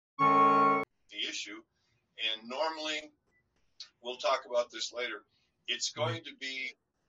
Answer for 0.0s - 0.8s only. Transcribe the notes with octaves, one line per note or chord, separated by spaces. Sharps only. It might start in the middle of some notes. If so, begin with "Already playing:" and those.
F#2 D#3 G#3 C#4 A4 C#6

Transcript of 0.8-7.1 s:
the issue. And normally, we'll talk about this later, it's going to be